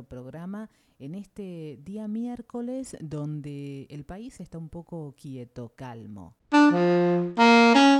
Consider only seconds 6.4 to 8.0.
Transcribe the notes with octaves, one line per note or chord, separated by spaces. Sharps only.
D4
F3
A#3
C#4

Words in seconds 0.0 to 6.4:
programa en este día miércoles donde el país está un poco quieto, calmo,